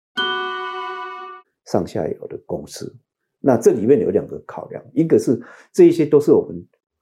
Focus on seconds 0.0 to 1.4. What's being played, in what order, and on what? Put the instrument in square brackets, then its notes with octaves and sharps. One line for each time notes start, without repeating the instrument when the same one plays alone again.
[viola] F#4 [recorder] B5 [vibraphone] D6 [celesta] F#6 G7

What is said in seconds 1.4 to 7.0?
上下游的公司？那这里面有两个考量，一个是这一些都是我们